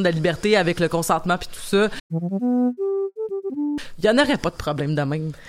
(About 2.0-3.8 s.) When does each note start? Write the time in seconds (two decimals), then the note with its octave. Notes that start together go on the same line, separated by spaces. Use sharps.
2.11 E3
2.21 F3
2.30 G3
2.40 B3
2.78 G4
3.17 A4
3.30 G4
3.43 G4
3.51 C4
3.55 D4